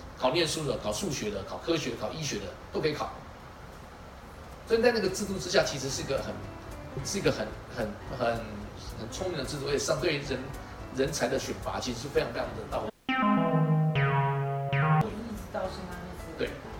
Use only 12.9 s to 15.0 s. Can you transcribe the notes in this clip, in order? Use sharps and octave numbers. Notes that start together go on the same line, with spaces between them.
C4
G#3
E3
D#3
C#3
C#3
D#3